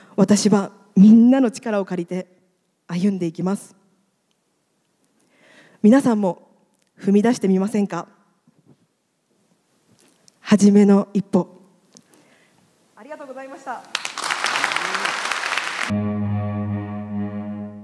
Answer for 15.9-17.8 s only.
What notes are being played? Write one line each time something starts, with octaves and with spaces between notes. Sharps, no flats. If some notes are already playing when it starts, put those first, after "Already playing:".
Already playing: G#2
G#2
G#2
G#2